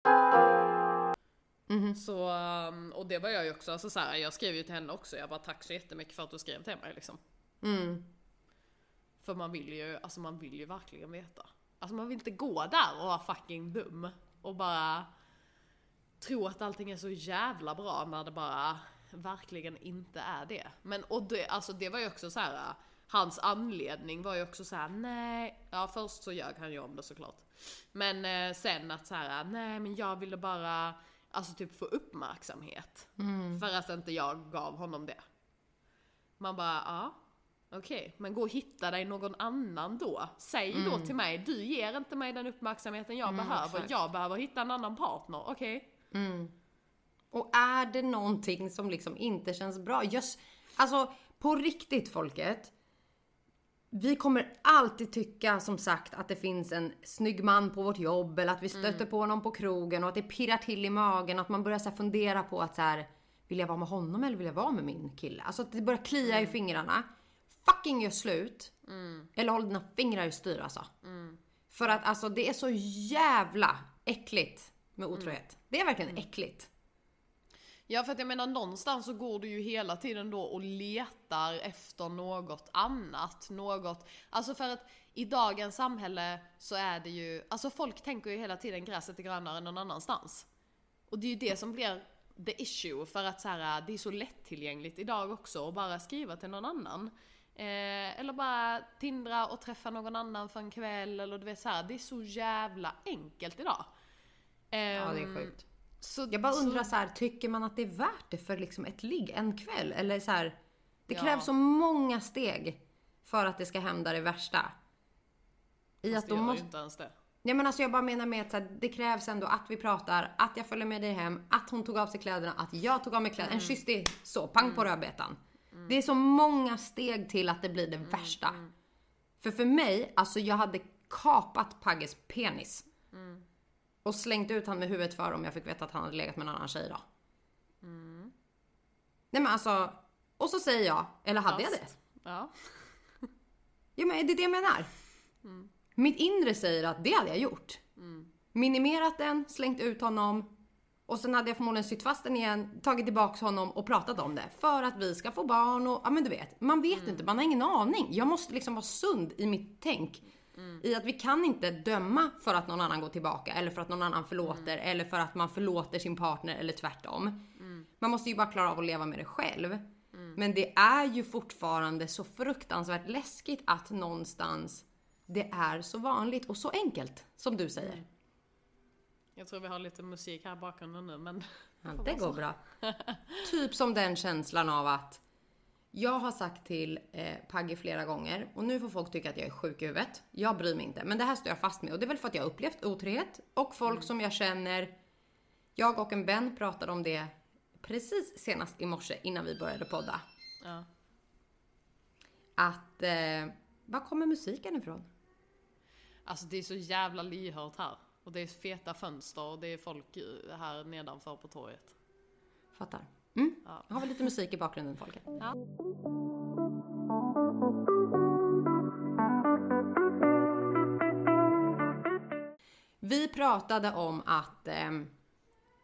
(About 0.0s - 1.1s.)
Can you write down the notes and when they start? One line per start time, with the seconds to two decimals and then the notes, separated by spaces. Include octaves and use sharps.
0.05 C4 G#4 B4 G#5
0.31 F3 A#3 C4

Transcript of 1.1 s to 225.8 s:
Så, um, och det var jag ju också, alltså så här, jag skrev ju till henne också, jag bara tack så jättemycket för att du skrev till mig liksom. För man vill ju, alltså man vill ju verkligen veta. Alltså man vill inte gå där och vara fucking dum och bara tro att allting är så jävla bra när det bara verkligen inte är det. Men och det, alltså det var ju också så här. Hans anledning var ju också så här: nej, ja först så ljög han ju om det såklart. Men eh, sen att så här, nej men jag ville bara, alltså typ få uppmärksamhet. För att inte jag gav honom det. Man bara, ja. Okej, men gå och hitta dig någon annan då. Säg då till mig, du ger inte mig den uppmärksamheten jag behöver. exakt. Jag behöver hitta en annan partner, okej? Och är det någonting som liksom inte känns bra, just, alltså på riktigt folket. Vi kommer alltid tycka som sagt att det finns en snygg man på vårt jobb eller att vi stöter på honom på krogen och att det pirrar till i magen och att man börjar så fundera på att så här, vill jag vara med honom eller vill jag vara med min kille? Alltså att det börjar klia i fingrarna. Fucking gör slut. Eller håll dina fingrar i styr alltså. För att alltså det är så jävla äckligt med otrohet. Det är verkligen äckligt. Ja för att jag menar någonstans så går du ju hela tiden då och letar efter något annat, något, alltså för att i dagens samhälle så är det ju, alltså folk tänker ju hela tiden gräset är grönare någon annanstans. Och det är ju det som blir the issue för att så här, det är så lättillgängligt idag också att bara skriva till någon annan. Eh, eller bara tindra och träffa någon annan för en kväll eller du vet så här, det är så jävla enkelt idag. Ja, det är Ehm, sjukt. Så, Jag bara så- undrar så här, tycker man att det är värt det för liksom ett ligg en kväll? Eller så här, det Ja. krävs så många steg för att det ska hända det värsta. I Fast att det de gör måste... ju inte ens det. Nej men alltså jag bara menar med att så här, det krävs ändå att vi pratar, att jag följer med dig hem, att hon tog av sig kläderna, att jag tog av mig kläderna. En kyss det är så, pang på rödbetan. Det är så många steg till att det blir det värsta. För för mig, alltså jag hade kapat Pagges penis. Och slängt ut han med huvudet för om jag fick veta att han hade legat med en annan tjej då. Nej men alltså, och så säger jag, eller hade jag det? Fast- Ja. Ja men det är det jag menar. Mitt inre säger att det hade jag gjort. Minimerat den, slängt ut honom och sen hade jag förmodligen sytt fast den igen, tagit tillbaks honom och pratat om det. För att vi ska få barn och ja men du vet. Man vet inte, man har ingen aning. Jag måste liksom vara sund i mitt tänk. I att vi kan inte döma för att någon annan går tillbaka eller för att någon annan förlåter eller för att man förlåter sin partner eller tvärtom. Man måste ju bara klara av att leva med det själv. Men det är ju fortfarande så fruktansvärt läskigt att någonstans det är så vanligt och så enkelt som du säger. Jag tror vi har lite musik här i bakgrunden nu men... Ja, det går bra. typ som den känslan av att jag har sagt till eh, Pagge flera gånger och nu får folk tycka att jag är sjuk i huvudet. Jag bryr mig inte, men det här står jag fast med och det är väl för att jag har upplevt otrohet och folk som jag känner. Jag och en vän pratade om det precis senast i morse innan vi började podda. Ja. Att, eh, var kommer musiken ifrån? Alltså det är så jävla lyhört här. Och det är feta fönster och det är folk här nedanför på torget. Fattar. Mm. Jag har väl lite musik i bakgrunden folket. Ja. Vi pratade om att ehm,